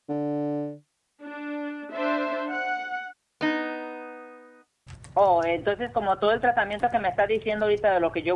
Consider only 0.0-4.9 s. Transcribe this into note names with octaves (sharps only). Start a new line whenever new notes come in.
D3
D4
D4 C5 E5
F#5
B3 D#4